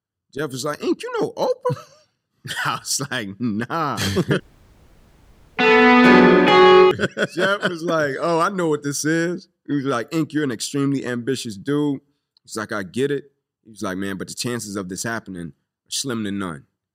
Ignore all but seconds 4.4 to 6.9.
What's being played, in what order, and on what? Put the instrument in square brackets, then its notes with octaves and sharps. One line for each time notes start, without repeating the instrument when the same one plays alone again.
[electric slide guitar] B3 [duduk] A4
[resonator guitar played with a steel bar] F3 F#3 G#3 [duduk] D4
[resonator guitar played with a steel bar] F#3 [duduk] F#4 [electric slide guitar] G#4